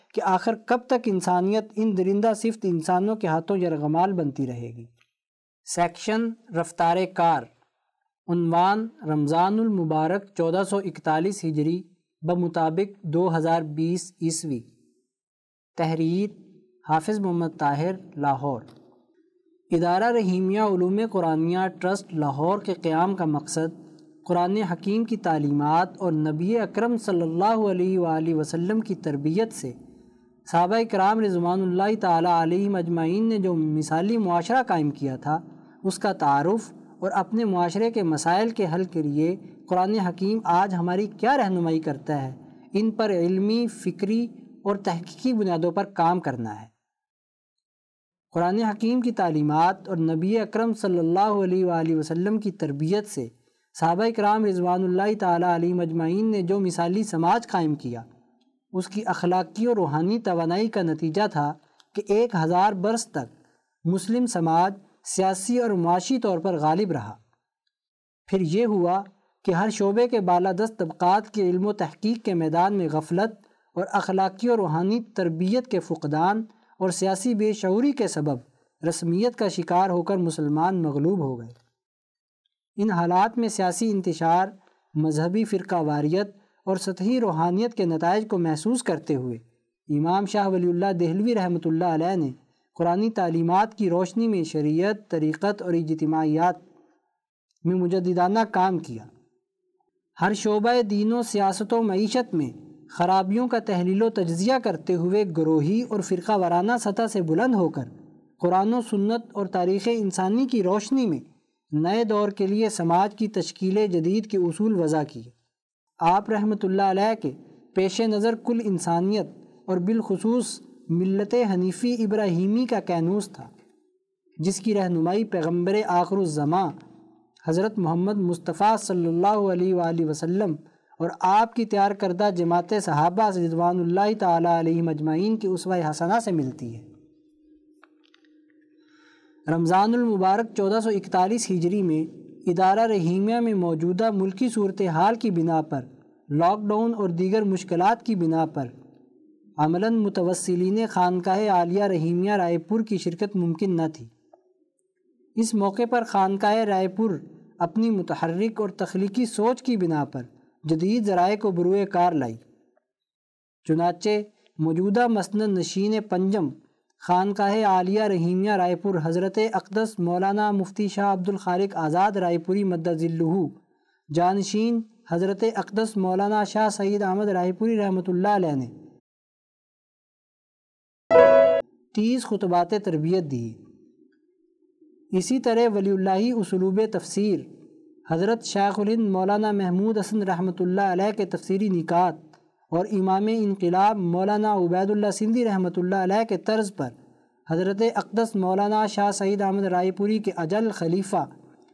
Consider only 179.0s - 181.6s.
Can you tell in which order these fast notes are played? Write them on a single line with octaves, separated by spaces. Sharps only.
E5 B4 C#5